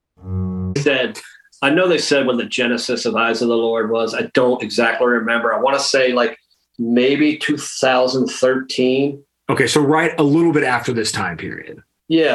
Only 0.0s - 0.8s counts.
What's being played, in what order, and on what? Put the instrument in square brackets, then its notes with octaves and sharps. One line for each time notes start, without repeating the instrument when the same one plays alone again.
[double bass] F#2